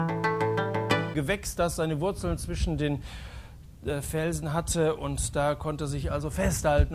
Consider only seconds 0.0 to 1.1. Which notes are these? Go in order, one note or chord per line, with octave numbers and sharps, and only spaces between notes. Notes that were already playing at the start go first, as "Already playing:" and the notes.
Already playing: E3
A2
A3
A2
G3
A2
E3 B4 D5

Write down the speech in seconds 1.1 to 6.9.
Gewächs, das seine Wurzeln zwischen den äh, Felsen hatte. Und da konnte er sich also festhalten.